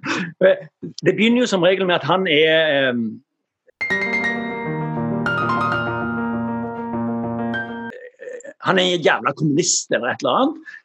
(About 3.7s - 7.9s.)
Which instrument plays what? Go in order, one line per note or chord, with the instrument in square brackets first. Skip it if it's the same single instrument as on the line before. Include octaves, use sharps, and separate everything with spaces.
[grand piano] C7
G3 A#6
C7
A#3
C7
A#3 A#6
A#3
A#3
D#3
A#3
A#2
G3
A#2 F6
D#6
A#2
C6
A#2 D#6
A#2 F6
A#2
A#2
A#3
A#2
A#3
A#3
A#3
A#2
A#3
A#2
A#3
A#3 G6
A#3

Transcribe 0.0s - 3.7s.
det, begynner jo som regel med at han er